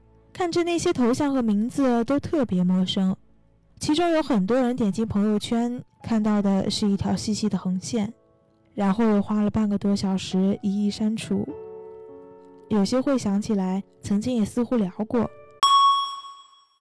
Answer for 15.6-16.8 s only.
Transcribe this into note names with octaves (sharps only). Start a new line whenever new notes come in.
C#6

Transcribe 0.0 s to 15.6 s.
看着那些头像和名字都特别陌生，其中有很多人点进朋友圈看到的是一条细细的横线，然后又花了半个多小时一一删除。有些会想起来曾经也似乎聊过，